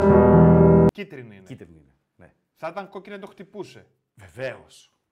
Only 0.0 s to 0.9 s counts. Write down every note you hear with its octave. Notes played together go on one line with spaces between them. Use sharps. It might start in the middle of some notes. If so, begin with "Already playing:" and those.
Already playing: E1 G3
B2
E2
G3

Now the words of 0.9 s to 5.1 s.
Κίτρινη είναι. Κίτρινη είναι. Ναι. Θα ήταν κόκκινη να το χτυπούσε. Βεβαίως.